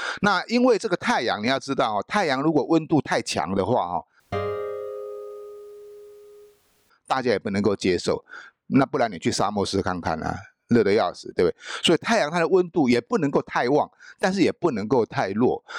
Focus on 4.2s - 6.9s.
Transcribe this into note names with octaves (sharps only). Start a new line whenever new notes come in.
G#4 C5 D5 D#5 F5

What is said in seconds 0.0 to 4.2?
那因为这个太阳，你要知道，太阳如果温度太强的话哈，